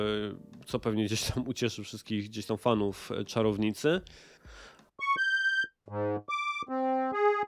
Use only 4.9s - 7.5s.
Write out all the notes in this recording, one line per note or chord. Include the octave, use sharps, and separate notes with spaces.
C#6
G6
G#2
D6
C4
G#4